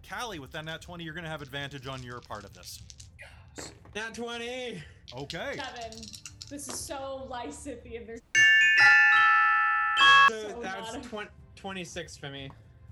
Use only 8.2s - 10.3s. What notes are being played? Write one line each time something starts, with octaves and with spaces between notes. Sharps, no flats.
G6 A6 C#7 F7
D#7
G#5 F6 A6 B6 E7
E6 G7
C#6 G#6 E7 G7